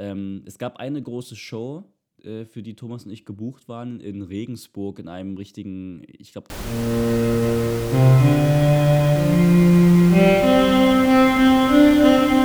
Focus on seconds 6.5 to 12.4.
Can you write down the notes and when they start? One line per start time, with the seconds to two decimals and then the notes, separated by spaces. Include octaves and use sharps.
6.64 A#2
7.91 C3
8.22 D3
9.17 F3
10.13 G3
10.44 C4
11.07 C4
11.39 C4
11.71 D4
12.02 C4